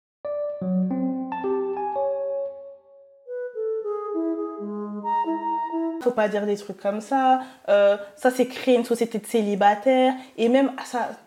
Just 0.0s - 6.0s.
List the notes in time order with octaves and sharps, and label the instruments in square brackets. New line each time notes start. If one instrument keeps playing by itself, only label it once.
[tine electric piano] D5
F#3
C4
A5
G4
G#5
C#5
[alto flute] B4
A4
G#4
E4
G#4
G#3
A#5
E4
A#5
E4